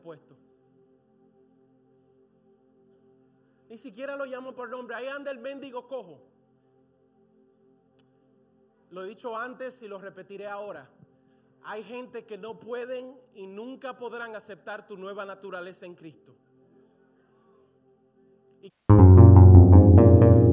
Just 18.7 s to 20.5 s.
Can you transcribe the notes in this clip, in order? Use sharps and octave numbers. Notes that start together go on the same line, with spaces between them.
G#2
F#2
A#2
F#2
F2
G#2
A#2
A#2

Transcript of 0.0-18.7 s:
puesto. Ni siquiera lo llamo por nombre. Ahí anda el mendigo cojo. Lo he dicho antes y lo repetiré ahora. Hay gente que no pueden y nunca podrán aceptar tu nueva naturaleza en Cristo. Y